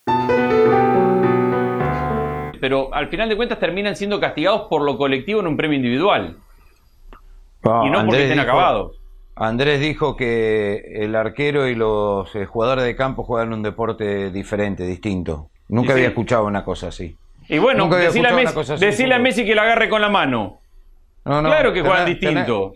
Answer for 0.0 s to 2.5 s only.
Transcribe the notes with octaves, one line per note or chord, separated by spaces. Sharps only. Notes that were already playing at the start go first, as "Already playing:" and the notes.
B2 A5
B4
B3
A4
B2
G4
F#3
B2
B3
D2
A3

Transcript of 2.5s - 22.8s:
Pero al final de cuentas terminan siendo castigados por lo colectivo en un premio individual. Y no porque estén acabados. Andrés dijo que el arquero y los eh, jugadores de campo juegan un deporte diferente, distinto. Nunca había escuchado una cosa así. Y bueno, decirle a, Messi, a Messi que la agarre con la mano. claro que juegan distinto.